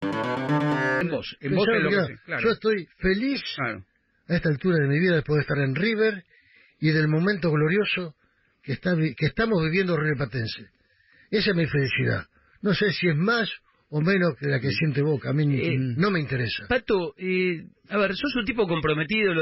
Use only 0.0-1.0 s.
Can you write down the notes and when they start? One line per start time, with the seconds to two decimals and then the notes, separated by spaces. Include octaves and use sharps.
0.02 G2
0.12 A2
0.23 B2
0.37 C3
0.49 D3
0.60 D3
0.71 C3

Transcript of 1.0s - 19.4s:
en vos, en vos lo que claro. Yo estoy feliz Claro. a esta altura de mi vida de poder estar en River y del momento glorioso que, está, que estamos viviendo River Platense. Esa es mi felicidad. No sé si es más o menos que la que siente Boca. A mí Eh, no me interesa. Pato, eh, a ver, sos un tipo comprometido, lo